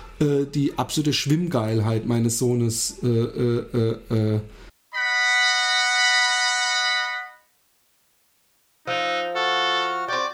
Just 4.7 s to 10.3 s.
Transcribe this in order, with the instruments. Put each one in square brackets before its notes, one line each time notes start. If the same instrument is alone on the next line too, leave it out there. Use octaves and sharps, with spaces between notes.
[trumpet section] D#5 F#5 B5
[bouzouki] F3 [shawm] D#4 [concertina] E6 F#6
[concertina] F#4 F#5 F6 [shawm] A4
[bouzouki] C4 G5 [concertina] F#4 [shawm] D5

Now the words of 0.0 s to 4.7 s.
äh, die absolute Schwimmgeilheit meines Sohnes äh, äh, äh, äh,